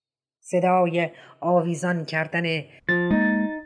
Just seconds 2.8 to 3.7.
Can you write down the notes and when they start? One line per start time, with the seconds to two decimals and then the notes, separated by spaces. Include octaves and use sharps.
2.89 F3 A6
3.11 G#3 A#3 D#4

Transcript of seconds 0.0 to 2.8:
صدای آویزان کردن